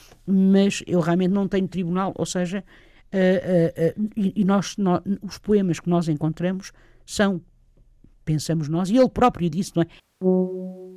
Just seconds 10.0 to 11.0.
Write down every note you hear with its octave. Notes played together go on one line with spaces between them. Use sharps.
F#3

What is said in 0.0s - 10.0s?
mas eu realmente não tenho tribunal, ou seja, uh, e, e nós, nós, os poemas que nós encontramos são pensamos nós, e ele próprio disse, não é?